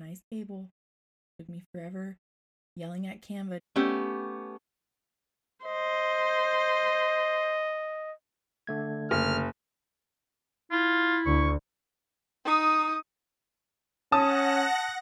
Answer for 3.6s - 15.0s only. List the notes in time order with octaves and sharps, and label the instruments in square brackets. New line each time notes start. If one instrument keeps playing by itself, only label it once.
[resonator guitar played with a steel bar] A3 B3 C#4 G4
[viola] C5 [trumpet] D#5
[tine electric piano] D3 A3 G#6
[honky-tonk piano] F#1 [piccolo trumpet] F6
[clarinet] E4 [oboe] F4
[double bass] D2 [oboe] C#6
[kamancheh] D#4 D#6
[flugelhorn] C#4 [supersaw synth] F#5 A#6 [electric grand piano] A5 [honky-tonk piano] D#6